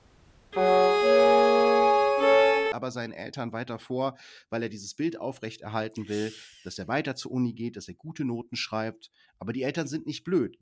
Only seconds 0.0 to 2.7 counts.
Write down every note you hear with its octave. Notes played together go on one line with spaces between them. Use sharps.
F#3 G#4
A#3 C#5 G#5
C#4 A4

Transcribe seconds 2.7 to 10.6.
aber seinen Eltern weiter vor, weil er dieses Bild aufrechterhalten will, dass er weiter zur Uni geht, dass er gute Noten schreibt. Aber die Eltern sind nicht blöd.